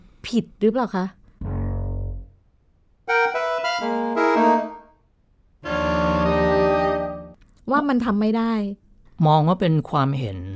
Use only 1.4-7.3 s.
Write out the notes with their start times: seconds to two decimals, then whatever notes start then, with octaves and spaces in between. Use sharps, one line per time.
1.41 F#1
3.08 A#4 F#5 G5
3.35 B4 E5
3.64 F5 B5 F6
3.81 G#3 A#3
4.16 E4 G#4 A#4 E5
4.35 A3 A#3 D#4
5.66 D#2 F3 D4 F4 C#5
6.25 D#4 G4 D#5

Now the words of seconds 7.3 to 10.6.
ว่ามันทำไม่ได้มองว่าเป็นความเห็น